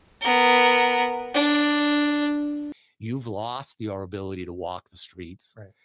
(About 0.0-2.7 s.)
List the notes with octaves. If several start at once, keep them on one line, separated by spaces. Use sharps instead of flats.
B3 A#4
D4